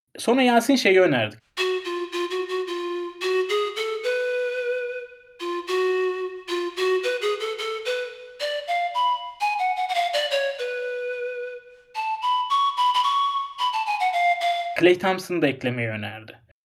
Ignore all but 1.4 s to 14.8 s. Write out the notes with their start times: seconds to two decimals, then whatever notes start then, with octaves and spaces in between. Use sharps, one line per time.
1.58 F#4
1.85 F4
2.12 F4
2.30 F#4
2.49 F#4
2.67 F4
3.22 F#4
3.49 G#4
3.76 A4
4.04 B4
5.40 F4
5.67 F#4
6.49 F4
6.77 F#4
7.03 B4
7.22 G#4
7.40 A4
7.59 A4
7.85 B4
8.40 D5
8.68 F5
8.94 B5
9.41 G#5
9.59 F#5
9.76 F#5
9.89 F#5
9.95 F5
10.13 D5
10.31 C#5
10.59 B4
11.95 A5
12.22 B5
12.50 C#6
12.77 B5
12.94 B5
13.04 C#6
13.59 B5
13.73 A5
13.86 G#5
14.00 F#5
14.13 F5
14.41 F5